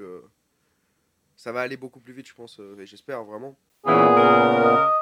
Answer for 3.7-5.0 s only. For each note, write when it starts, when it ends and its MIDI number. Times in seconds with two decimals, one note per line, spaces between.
3.86 4.75 46
3.86 4.06 49
3.86 4.06 52
3.86 4.75 59
3.86 4.50 68
4.17 4.83 49
4.17 4.83 70
4.64 4.99 75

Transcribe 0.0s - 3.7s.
euh, Ça va aller beaucoup plus vite, je pense, euh, et j'espère vraiment.